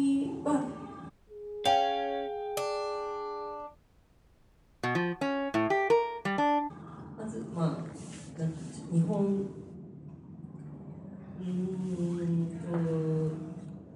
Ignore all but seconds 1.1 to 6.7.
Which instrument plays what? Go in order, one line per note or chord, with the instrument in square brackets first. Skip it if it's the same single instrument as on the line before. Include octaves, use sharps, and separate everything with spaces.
[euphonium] G#4
[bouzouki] C#4 [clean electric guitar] F5 [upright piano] G5
[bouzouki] D4
[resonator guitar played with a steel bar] B2
F3
C#4
A2
G4
A#4
G3
D4